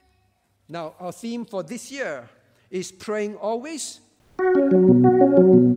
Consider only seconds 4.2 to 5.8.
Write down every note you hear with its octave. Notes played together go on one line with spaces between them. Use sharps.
F#4
C#4
F#3
B2
F#4
C#4
F#3
B2